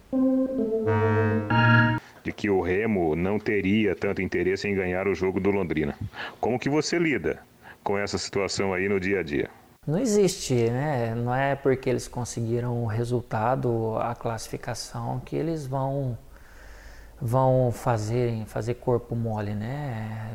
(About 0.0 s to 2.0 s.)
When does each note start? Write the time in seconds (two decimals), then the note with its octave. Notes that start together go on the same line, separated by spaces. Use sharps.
0.13 C4
0.58 A3
0.86 G#2
1.50 A#2 D#4 G#5 F6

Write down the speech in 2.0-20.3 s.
de que o Remo não teria tanto interesse em ganhar o jogo do Londrina. Como que você lida com essa situação aí no dia a dia? Não existe, né? Não é porque eles conseguiram o resultado, a classificação, que eles vão vão fazer, fazer corpo mole, né?